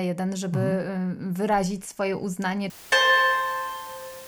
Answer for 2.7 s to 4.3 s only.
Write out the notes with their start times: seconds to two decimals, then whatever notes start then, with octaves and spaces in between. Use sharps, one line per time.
2.92 C5 A5